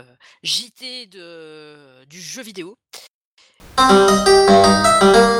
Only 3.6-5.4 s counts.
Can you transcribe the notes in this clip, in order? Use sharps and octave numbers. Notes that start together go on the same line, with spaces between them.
C4
G3
D#5
G4
G2
D#4
E5
G3
A#3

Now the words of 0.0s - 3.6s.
JT du jeu vidéo.